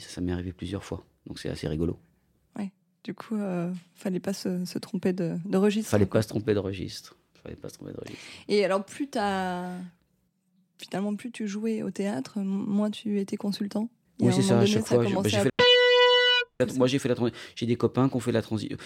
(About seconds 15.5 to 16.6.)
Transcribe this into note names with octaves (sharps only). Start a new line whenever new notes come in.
B4